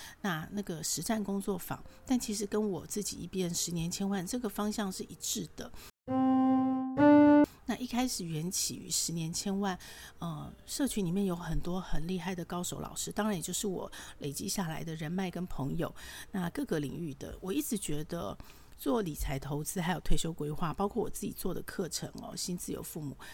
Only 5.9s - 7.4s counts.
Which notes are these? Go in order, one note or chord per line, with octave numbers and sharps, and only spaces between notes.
C4
D4